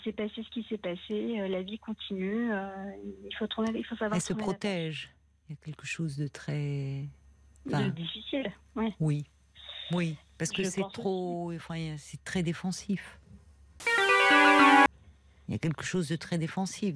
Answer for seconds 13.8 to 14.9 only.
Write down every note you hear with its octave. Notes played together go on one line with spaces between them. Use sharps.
A#4
G4
B4
C#5
D4
D4
C#4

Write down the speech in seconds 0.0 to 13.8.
il s'est passé ce qui s'est passé, euh, la vie continue, euh, il faut tourner, il faut savoir. Elle se protège. Il y a quelque chose de très difficile. Oui. Oui, oui, parce que c'est trop, enfin, c'est très défensif.